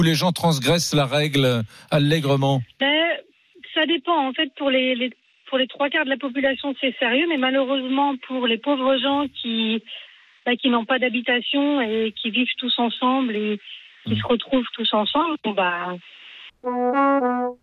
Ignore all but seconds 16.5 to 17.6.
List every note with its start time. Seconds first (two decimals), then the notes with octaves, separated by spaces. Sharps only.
16.64 B3
16.92 C#4
17.20 B3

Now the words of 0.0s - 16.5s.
les gens transgressent la règle allègrement? Ben, ça dépend. En fait, pour les, les pour les trois quarts de la population, c'est sérieux, mais malheureusement, pour les pauvres gens qui, bah, qui n'ont pas d'habitation et qui vivent tous ensemble et qui se retrouvent tous ensemble, bon, bah,